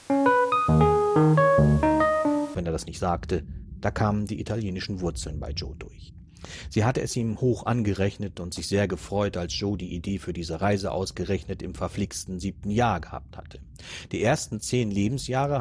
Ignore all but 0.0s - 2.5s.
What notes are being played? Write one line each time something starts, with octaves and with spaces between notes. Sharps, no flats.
C#4
B4
D#6
D#2
G#4
D#3
C#5
D2
D#4
D#5
D4